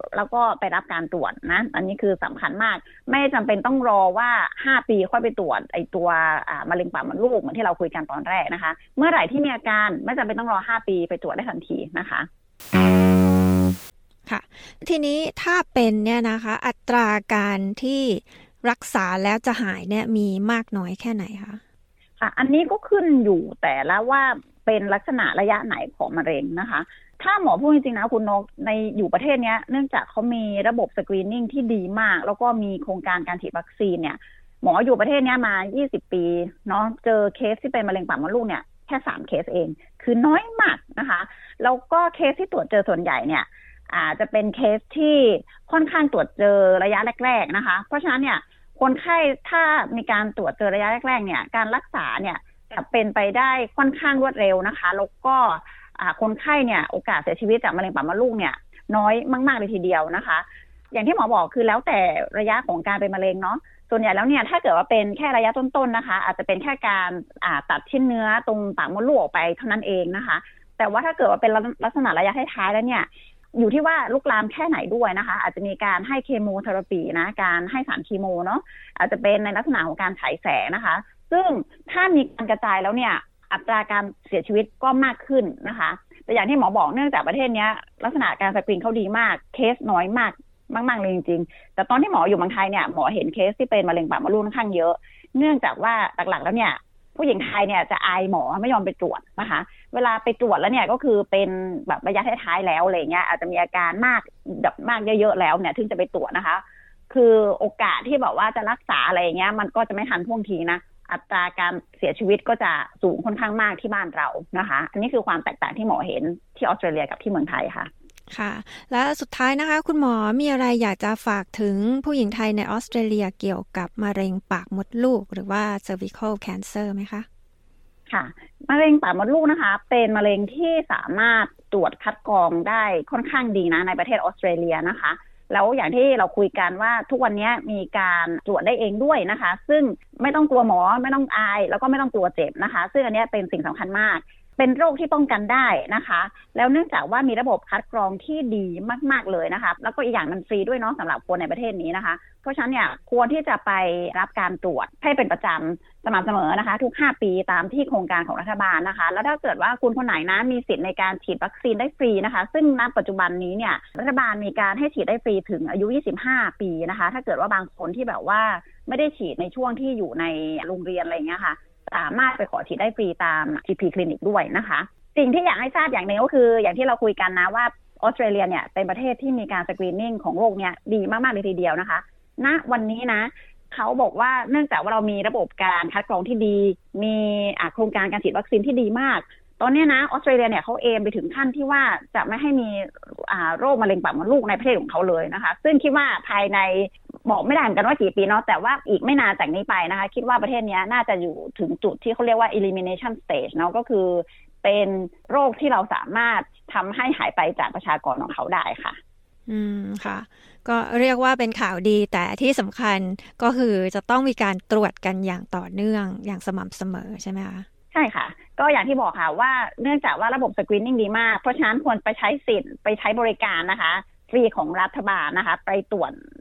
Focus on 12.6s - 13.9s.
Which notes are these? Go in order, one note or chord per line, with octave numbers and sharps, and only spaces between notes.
F#2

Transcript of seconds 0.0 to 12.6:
แล้วก็ไปรับการตรวจนะ อันนี้คือสำคัญมากไม่จำเป็นต้องรอว่าห้าปีค่อยไปตรวจไอตัวมะเร็งปากมดลูกเหมือนที่เราคุยกันตอนแรกนะคะ เมื่อไหร่ที่มีอาการไม่จำเป็นต้องรอห้าปีไปตรวจได้ทันทีนะคะ